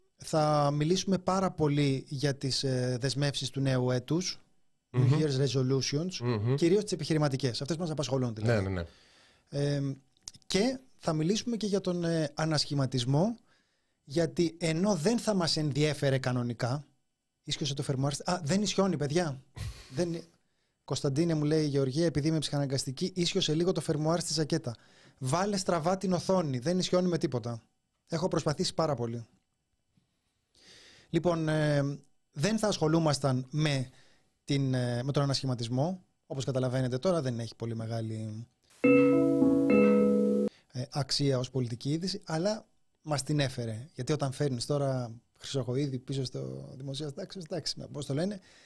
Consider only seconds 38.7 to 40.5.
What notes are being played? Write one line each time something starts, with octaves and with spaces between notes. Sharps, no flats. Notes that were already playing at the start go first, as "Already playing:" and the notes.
C#3 B4
E4
C#4
G#3 B4
A4
F#4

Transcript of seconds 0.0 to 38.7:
θα μιλήσουμε πάρα πολύ για τις ε, δεσμεύσεις του νέου έτους, New Year's Resolutions, mm κυρίως τις επιχειρηματικές, αυτές που μας απασχολούν δηλαδή. Ναι, ναι, ναι. και θα μιλήσουμε και για τον ε, ανασχηματισμό, γιατί ενώ δεν θα μας ενδιέφερε κανονικά, ίσχυσε το φερμουάρ, α, δεν ισιώνει παιδιά. δεν... Κωνσταντίνε μου λέει η Γεωργία, επειδή είμαι ψυχαναγκαστική, ίσχυσε λίγο το φερμουάρ στη ζακέτα. Βάλε στραβά την οθόνη, δεν ισιώνει με τίποτα. Έχω προσπαθήσει πάρα πολύ. Λοιπόν, ε, δεν θα ασχολούμασταν με, την, ε, με τον ανασχηματισμό. Όπως καταλαβαίνετε τώρα δεν έχει πολύ μεγάλη